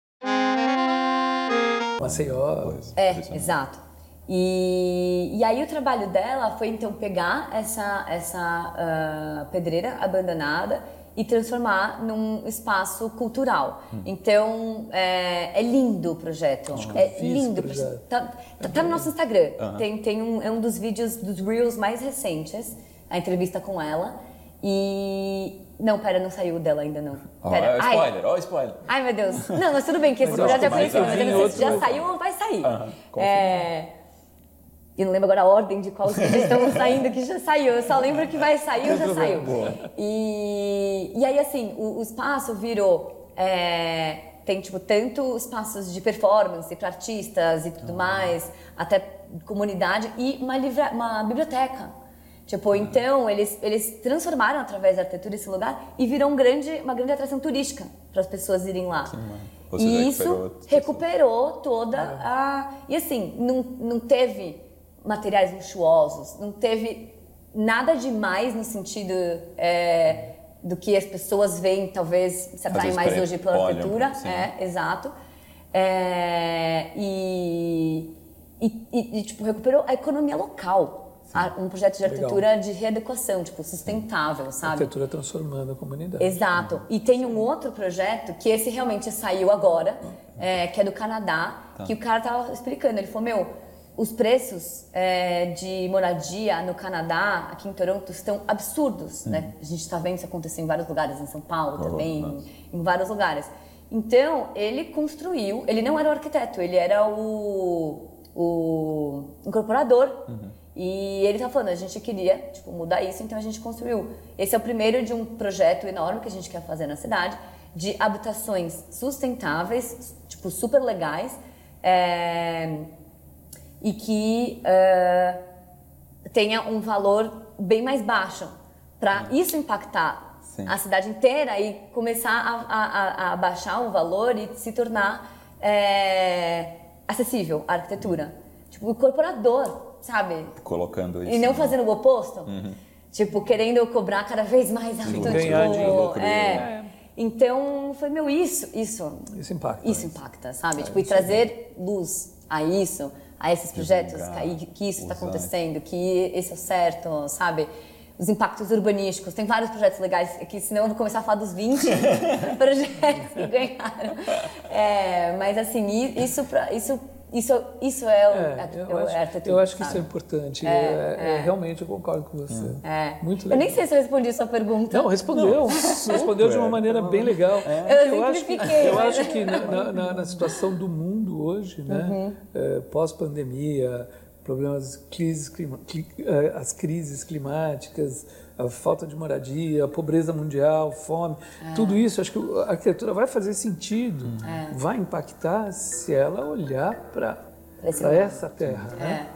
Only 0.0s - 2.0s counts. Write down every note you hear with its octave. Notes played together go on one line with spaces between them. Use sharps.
G#3 C4
A#3
C#4
F4
F4
A#3 G#4
A#4